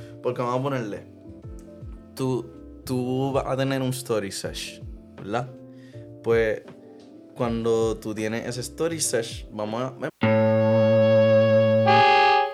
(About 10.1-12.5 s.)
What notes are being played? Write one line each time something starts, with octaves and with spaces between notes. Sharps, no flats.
A2 C#5
G4 G#4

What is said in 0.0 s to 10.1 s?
Porque vamos a ponerle, tú, tú vas a tener un story sesh, ¿verdad? Pues cuando tú tienes ese story sesh, vamos a,